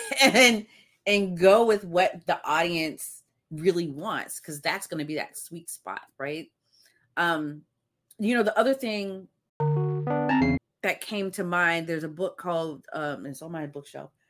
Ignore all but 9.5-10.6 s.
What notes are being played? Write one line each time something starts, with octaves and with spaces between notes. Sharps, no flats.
D3
F#4
B3 D4
C4 A5 A#5
E2 C#3 C7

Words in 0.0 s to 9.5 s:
and and go with what the audience really wants because that's going to be that sweet spot right? Um you know the other thing